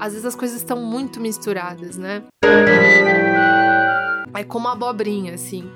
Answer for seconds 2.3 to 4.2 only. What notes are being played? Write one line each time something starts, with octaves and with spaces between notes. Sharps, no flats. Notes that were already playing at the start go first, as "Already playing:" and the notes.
G#3 D4 A#4 G#6
F3 G3 B6
A2 G5
F#6
F6